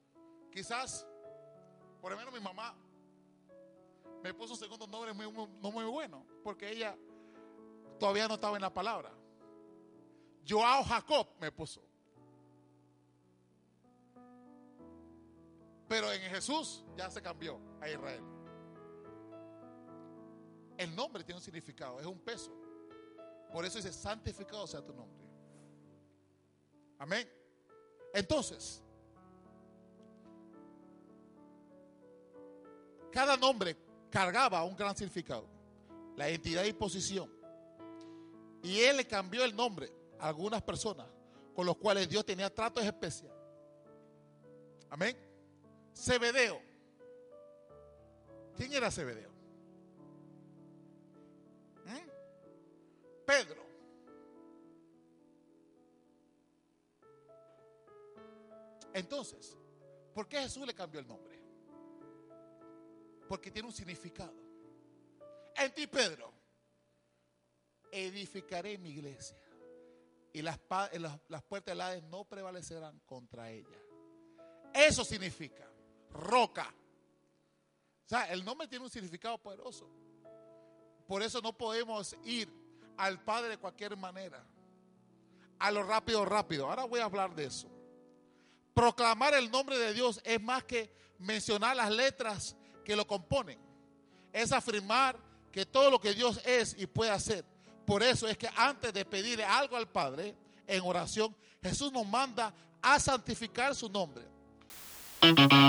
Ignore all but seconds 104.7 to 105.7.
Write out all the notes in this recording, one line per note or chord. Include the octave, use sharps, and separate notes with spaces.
E3
C#3
C#3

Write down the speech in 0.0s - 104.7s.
Quizás, por lo menos mi mamá me puso un segundo nombre muy, no muy bueno, porque ella todavía no estaba en la palabra. Joao Jacob me puso. Pero en Jesús ya se cambió a Israel. El nombre tiene un significado, es un peso. Por eso dice, santificado sea tu nombre. Amén. Entonces, cada nombre cargaba un gran significado, la identidad y posición. Y él le cambió el nombre a algunas personas con los cuales Dios tenía tratos especiales. Amén. Cebedeo. ¿Quién era Cebedeo? ¿Mm? Pedro. Entonces, ¿por qué Jesús le cambió el nombre? porque tiene un significado. En ti, Pedro, edificaré mi iglesia y las, las, puertas del no prevalecerán contra ella. Eso significa roca. O sea, el nombre tiene un significado poderoso. Por eso no podemos ir al Padre de cualquier manera. A lo rápido, rápido. Ahora voy a hablar de eso. Proclamar el nombre de Dios es más que mencionar las letras que lo componen. Es afirmar que todo lo que Dios es y puede hacer. Por eso es que antes de pedirle algo al Padre en oración, Jesús nos manda a santificar su nombre.